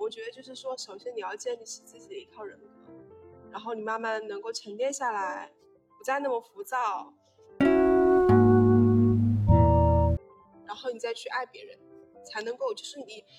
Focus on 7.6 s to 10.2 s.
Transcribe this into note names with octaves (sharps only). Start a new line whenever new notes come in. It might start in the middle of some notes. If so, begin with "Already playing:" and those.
C#4 E4 F#4
G#2 A#3
E2 A#2 E3 D5 A#5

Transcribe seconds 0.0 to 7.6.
我觉得就是说，首先你要建立起自己的一套人格。然后你慢慢能够沉淀下来，不再那么浮躁，